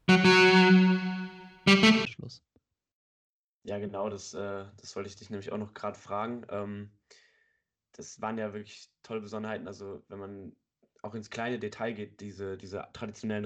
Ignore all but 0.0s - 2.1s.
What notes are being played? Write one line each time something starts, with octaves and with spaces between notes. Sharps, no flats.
F#3
F#3
G3
A3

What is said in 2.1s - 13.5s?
Schluss. Ja, genau, das, äh, das wollte ich dich nämlich auch noch gerade fragen. Ähm, das waren ja wirklich tolle Besonderheiten. Also, wenn man auch ins kleine Detail geht, diese, diese traditionellen